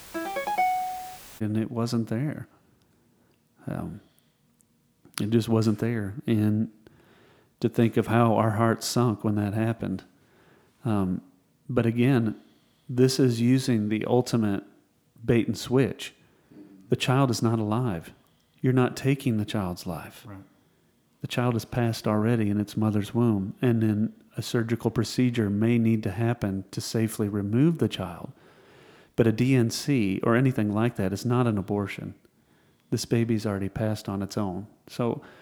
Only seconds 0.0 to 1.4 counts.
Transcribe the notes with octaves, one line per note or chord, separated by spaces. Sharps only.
E4
G4
C#5
G#5
F#5